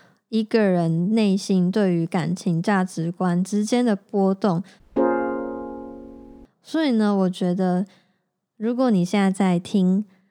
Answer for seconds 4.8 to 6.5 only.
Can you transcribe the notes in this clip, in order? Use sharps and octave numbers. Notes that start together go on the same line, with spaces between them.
A#3 C#4 F4 G#4 A#4 C5